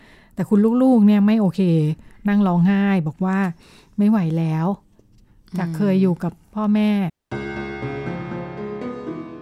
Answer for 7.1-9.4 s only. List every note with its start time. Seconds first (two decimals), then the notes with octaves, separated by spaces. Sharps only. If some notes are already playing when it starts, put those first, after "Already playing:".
7.32 C#2
7.56 C#2
7.82 C#3
8.06 F3
8.31 F3
8.57 G#3
8.81 B3
9.07 E3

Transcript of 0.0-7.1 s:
แต่คุณลูกๆเนี่ยไม่โอเคนั่งร้องไห้บอกว่าไม่ไหวแล้วจากเคยอยู่กับพ่อแม่